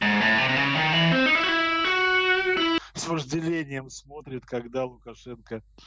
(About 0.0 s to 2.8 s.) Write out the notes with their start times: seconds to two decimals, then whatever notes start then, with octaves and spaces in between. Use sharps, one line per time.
0.02 G#2
0.21 A2
0.38 C3
0.49 C3
0.56 C#3
0.75 D#3
0.93 E3
1.12 C4
1.26 D#4
1.35 E4
1.43 F#4
1.49 E4
1.85 F#4
2.57 E4